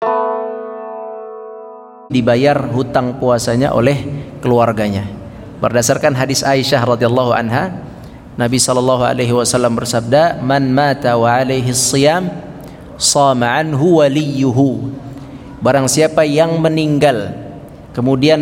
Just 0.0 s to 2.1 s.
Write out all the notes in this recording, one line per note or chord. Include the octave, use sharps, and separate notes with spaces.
A3 B3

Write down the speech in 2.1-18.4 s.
dibayar hutang puasanya oleh keluarganya. Berdasarkan hadis Aisyah radhiyallahu anha, Nabi wasallam bersabda, "Man mata wa alaihi sama anhu waliyuhu. Barang siapa yang meninggal kemudian